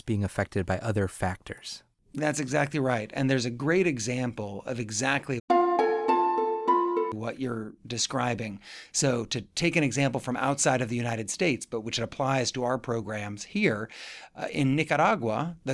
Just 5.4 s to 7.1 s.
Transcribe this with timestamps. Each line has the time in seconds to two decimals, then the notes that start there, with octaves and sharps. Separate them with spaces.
5.50 F4 F5
5.79 A4 G#5
6.08 F4 A5
6.38 A4
6.67 F4 B5
6.96 A4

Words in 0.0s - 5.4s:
being affected by other factors. That's exactly right. And there's a great example of exactly